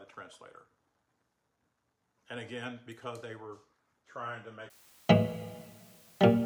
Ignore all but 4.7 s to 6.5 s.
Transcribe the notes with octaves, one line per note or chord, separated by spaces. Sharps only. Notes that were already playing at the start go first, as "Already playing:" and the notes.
A2 E3 G#3
A#2 G3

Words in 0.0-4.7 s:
the translator. And again, because they were trying to make